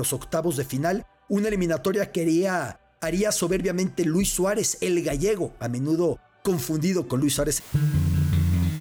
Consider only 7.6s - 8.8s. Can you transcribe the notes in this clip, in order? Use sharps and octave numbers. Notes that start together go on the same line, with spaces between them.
D3 D#3
F2
D3
F2 D#3
F2
D#3